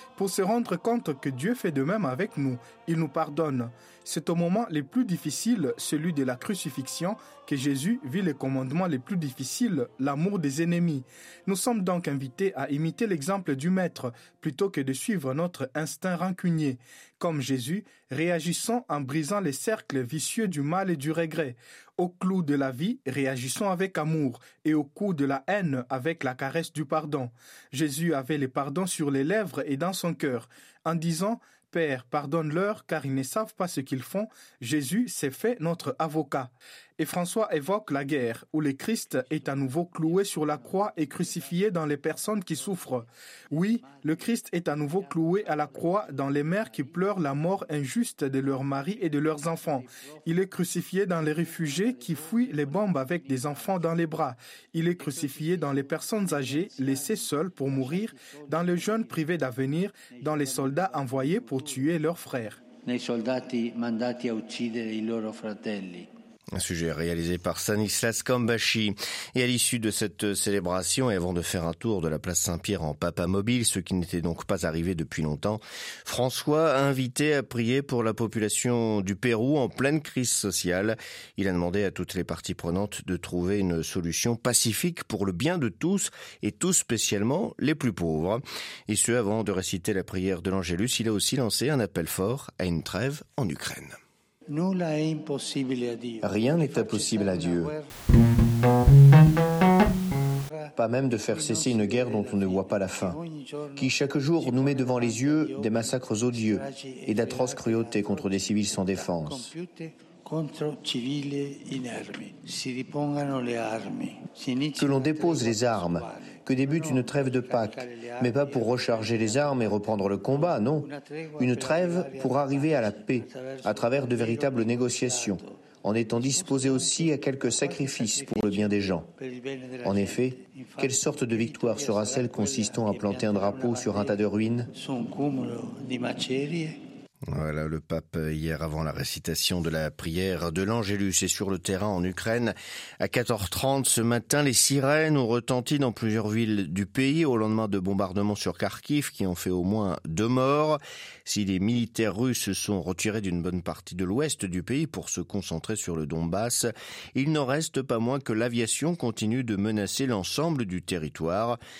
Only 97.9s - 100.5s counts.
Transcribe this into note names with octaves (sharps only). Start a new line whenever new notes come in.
B2
A#2
A#2
B2
C#3
D#3
D#3
E3
F#3
G#3
F#3
C#3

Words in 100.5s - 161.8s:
pas même de faire cesser une guerre dont on ne voit pas la fin, qui chaque jour nous met devant les yeux des massacres odieux et d'atroces cruautés contre des civils sans défense. Que l'on dépose les armes, que débute une trêve de Pâques, mais pas pour recharger les armes et reprendre le combat, non. Une trêve pour arriver à la paix, à travers de véritables négociations en étant disposé aussi à quelques sacrifices pour le bien des gens. En effet, quelle sorte de victoire sera celle consistant à planter un drapeau sur un tas de ruines? Voilà le pape hier avant la récitation de la prière de l'Angélus et sur le terrain en Ukraine. À 14h30 ce matin, les sirènes ont retenti dans plusieurs villes du pays au lendemain de bombardements sur Kharkiv qui ont fait au moins deux morts. Si les militaires russes se sont retirés d'une bonne partie de l'ouest du pays pour se concentrer sur le Donbass, il n'en reste pas moins que l'aviation continue de menacer l'ensemble du territoire.